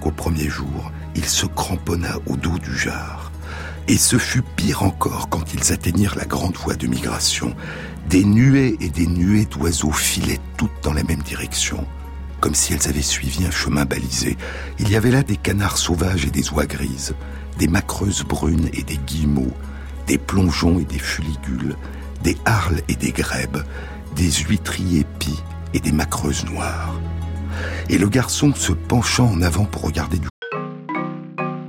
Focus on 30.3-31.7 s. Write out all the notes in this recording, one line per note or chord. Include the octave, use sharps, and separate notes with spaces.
A#4
D#3 F#3 B3 G#4
D#4
D#3 F#3 B3 F4
D#3 F#3 B3 F#4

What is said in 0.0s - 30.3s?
qu'au premier jour, il se cramponna au dos du jar. Et ce fut pire encore quand ils atteignirent la grande voie de migration. Des nuées et des nuées d'oiseaux filaient toutes dans la même direction, comme si elles avaient suivi un chemin balisé. Il y avait là des canards sauvages et des oies grises, des macreuses brunes et des guillemots, des plongeons et des fuligules, des harles et des grèbes, des huîtries épis et des macreuses noires. Et le garçon, se penchant en avant pour regarder du